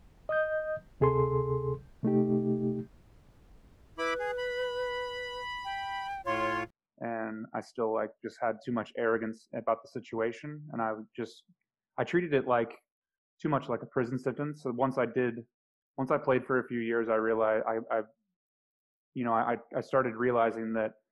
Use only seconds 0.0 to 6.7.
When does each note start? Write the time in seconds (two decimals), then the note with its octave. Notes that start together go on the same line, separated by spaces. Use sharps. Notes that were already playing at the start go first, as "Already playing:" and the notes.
0.29 D#5 D#6 G6
1.00 D2 C3 G#4 A4 C6
2.03 C3 A3 D#4 G4
3.98 E4 B4 B5 D6
4.19 G#4
4.38 B5
5.65 G5
6.26 A2 F4 C#5 C6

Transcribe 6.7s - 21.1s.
and I still like just had too much arrogance about the situation, and I just I treated it like too much like a prison sentence. So once I did, once I played for a few years, I realized I, I you know, I I started realizing that